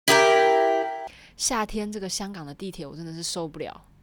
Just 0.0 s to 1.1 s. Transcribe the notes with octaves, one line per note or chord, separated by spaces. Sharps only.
E4 G4 A#4 G5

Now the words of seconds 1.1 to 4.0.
夏天这个香港的地铁，我真的是受不了。